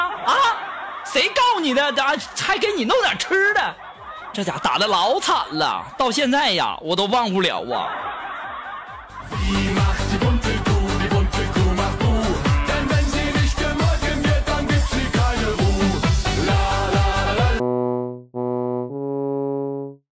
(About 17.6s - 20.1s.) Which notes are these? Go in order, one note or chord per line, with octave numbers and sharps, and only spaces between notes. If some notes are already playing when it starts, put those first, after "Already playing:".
Already playing: B2
B2
C#3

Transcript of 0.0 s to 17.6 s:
啊，谁告你的？咋还给你弄点吃的？这家打的老惨了，到现在呀，我都忘不了啊。